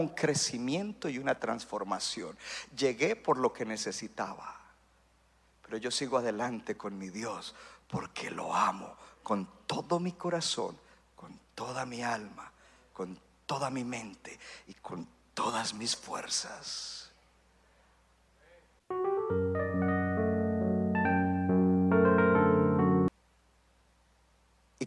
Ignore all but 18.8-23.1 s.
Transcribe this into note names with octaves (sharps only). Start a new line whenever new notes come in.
F#4
G4
A4
F#2 A#4
D#5
D5
F#2
F#5
D#5
A3
F#3
A5
F#2 G5
F#2
A3 A#4
C5
A#4
D3 A4
F#2 F#4